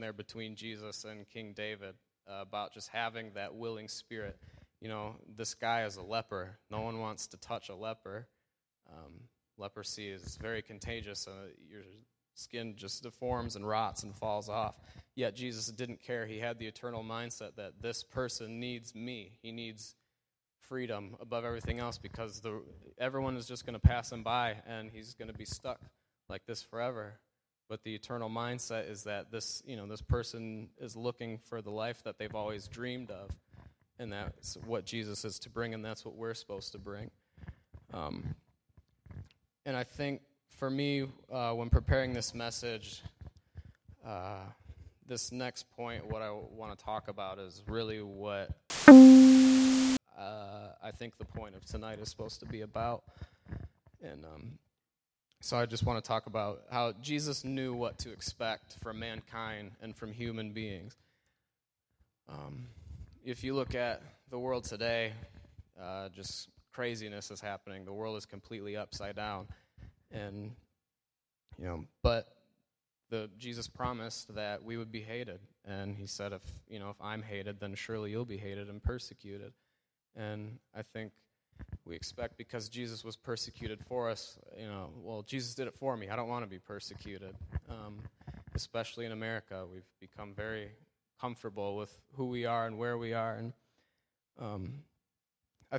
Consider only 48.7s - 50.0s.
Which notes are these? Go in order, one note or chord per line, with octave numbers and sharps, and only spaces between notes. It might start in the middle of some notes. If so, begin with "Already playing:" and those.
D4
C4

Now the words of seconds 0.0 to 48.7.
there between Jesus and King David uh, about just having that willing spirit. You know, this guy is a leper. No one wants to touch a leper. Um, leprosy is very contagious. Uh, your skin just deforms and rots and falls off. Yet Jesus didn't care. He had the eternal mindset that this person needs me. He needs freedom above everything else because the, everyone is just going to pass him by and he's going to be stuck like this forever. But the eternal mindset is that this, you know, this person is looking for the life that they've always dreamed of, and that's what Jesus is to bring, and that's what we're supposed to bring. Um, and I think for me, uh, when preparing this message, uh, this next point, what I want to talk about is really what